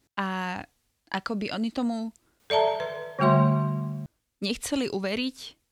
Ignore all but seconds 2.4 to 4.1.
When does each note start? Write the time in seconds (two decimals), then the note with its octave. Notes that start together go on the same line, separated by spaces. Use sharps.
2.50 A4 D5 E5 A5 A#5
2.80 B4
3.19 D3 G3 A3 F#4 E5 C6